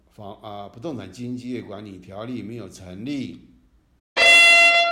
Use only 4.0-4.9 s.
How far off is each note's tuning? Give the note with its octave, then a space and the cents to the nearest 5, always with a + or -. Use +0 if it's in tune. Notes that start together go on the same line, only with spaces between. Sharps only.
F5 -40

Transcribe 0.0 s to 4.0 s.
房啊，不动产经纪业管理条例没有成立，